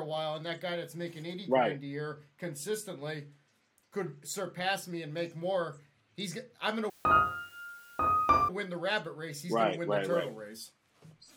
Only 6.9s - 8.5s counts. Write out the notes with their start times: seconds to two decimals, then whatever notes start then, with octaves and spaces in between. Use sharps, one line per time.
7.05 D#6
7.11 F6
7.99 D#6
8.29 D6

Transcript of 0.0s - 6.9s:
while and that guy that's making 80 right. grand a year consistently could surpass me and make more. He's I'm going to